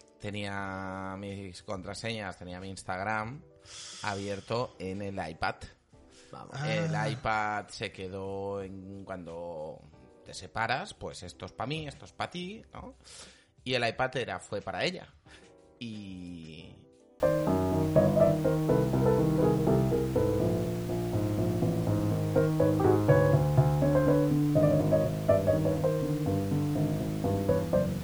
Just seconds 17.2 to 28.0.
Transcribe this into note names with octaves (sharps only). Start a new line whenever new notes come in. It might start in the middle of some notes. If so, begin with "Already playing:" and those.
D#3 C5 D5
F#2
D#3
G1 C#5 D#5
D#5
D#3 D5 E5
D#3 A#4 C5
C2 A4 B4
C2
A#4
A4 B4
D#3
B4
C2 G#4 A#4
A#4
C2 G4 A4
C2 G#4 A#4
G#2 A4 B4
A#1
A#1
A#1
G#2
A#1
A1
G#2
D#3
D#3 A#4 C5
G#2 B4 C#5
G4
G#2 F#4 G#4
D2 B4 C#5
D2
D2
D3 C#5
C5
D3 B4 C#5
D3
G#1 D#5
D5
C#5 D#5
G#1
C#5 D#5
G#1
G2 D5 E5
C#5 D#5
D#3
B4 C#5
D#3
A#4 C5
D3
G2
D3
G#1
G#1
G2
E2 B4 C#5
F#1 C5 D5